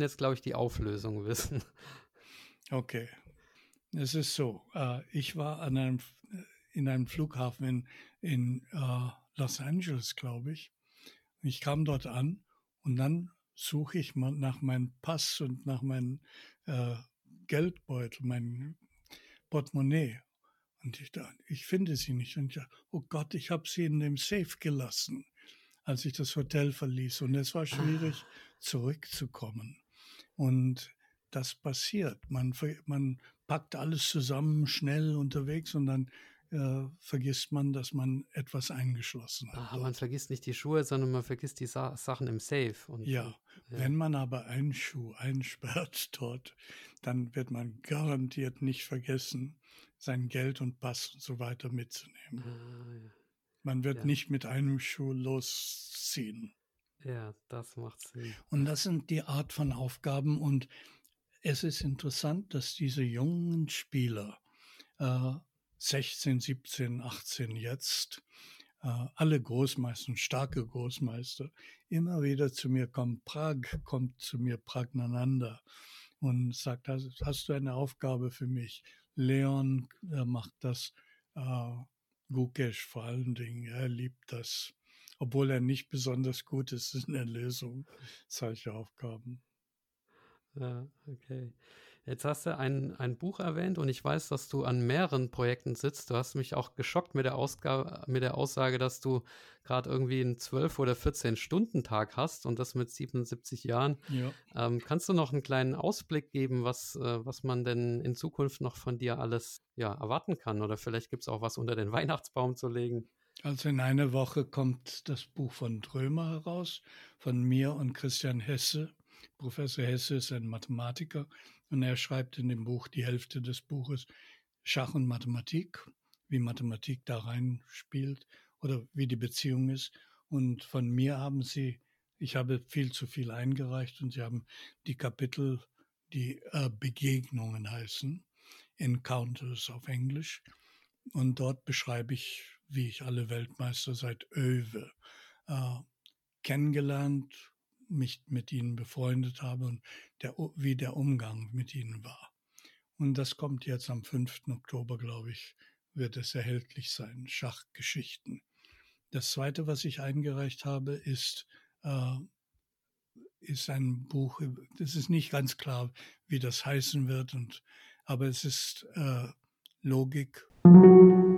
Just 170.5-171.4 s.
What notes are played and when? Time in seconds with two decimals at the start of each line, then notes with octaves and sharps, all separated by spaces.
170.65 F3
170.74 F#3
170.84 F#4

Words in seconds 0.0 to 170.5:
jetzt, glaube ich, die Auflösung wissen. Okay. Es ist so, äh, ich war an einem, in einem Flughafen in, in äh, Los Angeles, glaube ich. Ich kam dort an und dann suche ich mal nach meinem Pass und nach meinem äh, Geldbeutel, mein Portemonnaie. Und ich, da, ich finde sie nicht. Und ich, oh Gott, ich habe sie in dem Safe gelassen, als ich das Hotel verließ. Und es war schwierig, ah. zurückzukommen. Und das passiert. Man, man packt alles zusammen, schnell unterwegs und dann äh, vergisst man, dass man etwas eingeschlossen hat. Ah, man vergisst nicht die Schuhe, sondern man vergisst die Sa Sachen im Safe. Und, ja, ja, wenn man aber einen Schuh einsperrt dort, dann wird man garantiert nicht vergessen, sein Geld und Pass und so weiter mitzunehmen. Ah, ja. Man wird ja. nicht mit einem Schuh losziehen. Ja, das macht Sinn. Und das sind die Art von Aufgaben und es ist interessant, dass diese jungen Spieler äh, 16, 17, 18 jetzt, äh, alle Großmeister, starke Großmeister, immer wieder zu mir kommen. Prag kommt zu mir, Pragnananda, und sagt, hast, du eine Aufgabe für mich? Leon er macht das, äh, Gukesh vor allen Dingen, er liebt das, obwohl er nicht besonders gut ist in der Lösung solcher Aufgaben. Ja, okay. Jetzt hast du ein, ein Buch erwähnt und ich weiß, dass du an mehreren Projekten sitzt. Du hast mich auch geschockt mit der, Ausgabe, mit der Aussage, dass du gerade irgendwie einen 12- oder 14-Stunden-Tag hast und das mit 77 Jahren. Ja. Ähm, kannst du noch einen kleinen Ausblick geben, was, äh, was man denn in Zukunft noch von dir alles ja, erwarten kann? Oder vielleicht gibt es auch was unter den Weihnachtsbaum zu legen? Also in einer Woche kommt das Buch von Drömer heraus, von mir und Christian Hesse Professor Hesse ist ein Mathematiker und er schreibt in dem Buch die Hälfte des Buches Schach und Mathematik, wie Mathematik da rein spielt oder wie die Beziehung ist. Und von mir haben sie, ich habe viel zu viel eingereicht und sie haben die Kapitel, die äh, Begegnungen heißen, Encounters auf Englisch. Und dort beschreibe ich, wie ich alle Weltmeister seit Öwe äh, kennengelernt, mich mit ihnen befreundet habe und der, wie der Umgang mit ihnen war. Und das kommt jetzt am 5. Oktober, glaube ich, wird es erhältlich sein, Schachgeschichten. Das zweite, was ich eingereicht habe, ist, äh, ist ein Buch, das ist nicht ganz klar, wie das heißen wird, und, aber es ist äh, Logik